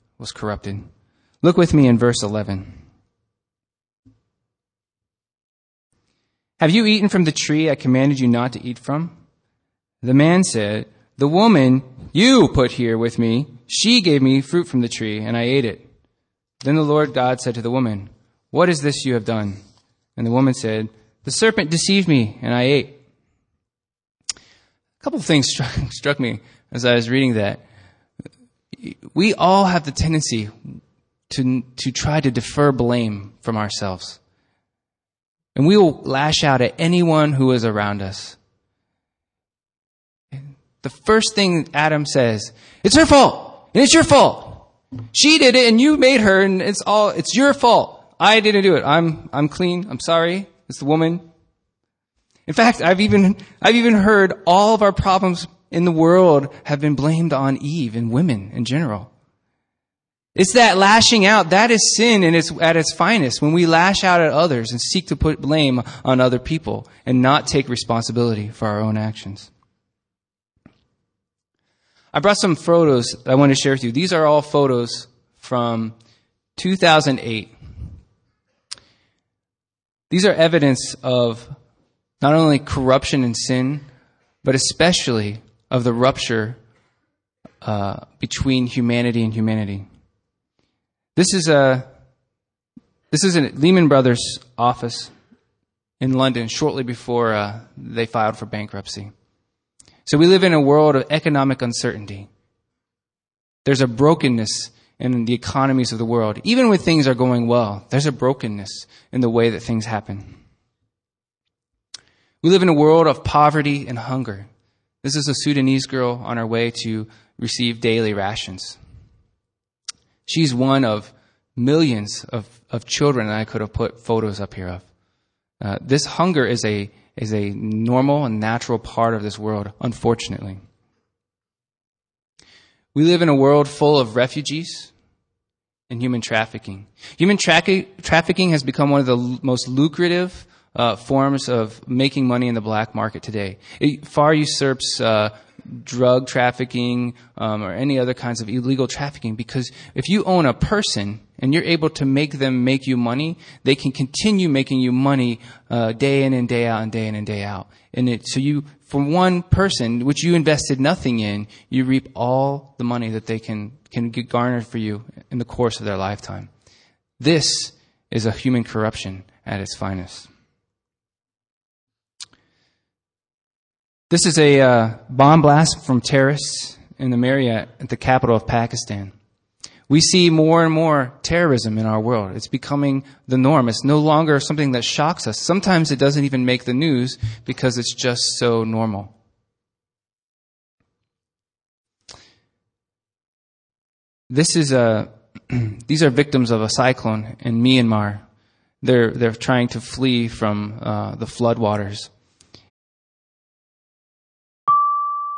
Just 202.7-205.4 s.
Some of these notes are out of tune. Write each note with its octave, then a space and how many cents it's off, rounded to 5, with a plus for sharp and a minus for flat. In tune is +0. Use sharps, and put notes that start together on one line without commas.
D6 -15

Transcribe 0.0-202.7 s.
was corrupted. Look with me in verse 11. Have you eaten from the tree I commanded you not to eat from? The man said, The woman you put here with me, she gave me fruit from the tree, and I ate it. Then the Lord God said to the woman, What is this you have done? And the woman said, The serpent deceived me, and I ate. A couple of things struck, struck me as I was reading that. We all have the tendency to, to try to defer blame from ourselves. And we will lash out at anyone who is around us. The first thing Adam says, it's her fault, and it's your fault. She did it, and you made her, and it's all, it's your fault. I didn't do it. I'm, I'm clean. I'm sorry. It's the woman. In fact, I've even, I've even heard all of our problems in the world have been blamed on Eve and women in general. It's that lashing out. That is sin and it's at its finest when we lash out at others and seek to put blame on other people and not take responsibility for our own actions. I brought some photos that I want to share with you. These are all photos from 2008. These are evidence of not only corruption and sin, but especially of the rupture uh, between humanity and humanity. This is a this is a Lehman Brothers office in London shortly before uh, they filed for bankruptcy. So we live in a world of economic uncertainty. There's a brokenness in the economies of the world. Even when things are going well, there's a brokenness in the way that things happen. We live in a world of poverty and hunger. This is a Sudanese girl on her way to receive daily rations. She's one of millions of, of children that I could have put photos up here of. Uh, this hunger is a, is a normal and natural part of this world, unfortunately. We live in a world full of refugees and human trafficking. Human tra- trafficking has become one of the l- most lucrative uh, forms of making money in the black market today. It far usurps uh, drug trafficking um, or any other kinds of illegal trafficking because if you own a person and you're able to make them make you money, they can continue making you money uh, day in and day out and day in and day out. And it, so you, for one person, which you invested nothing in, you reap all the money that they can can get garnered for you in the course of their lifetime. This is a human corruption at its finest. This is a uh, bomb blast from terrorists in the Marriott at the capital of Pakistan. We see more and more terrorism in our world. It's becoming the norm. It's no longer something that shocks us. Sometimes it doesn't even make the news because it's just so normal. This is a, these are victims of a cyclone in Myanmar. They're, they're trying to flee from uh, the floodwaters.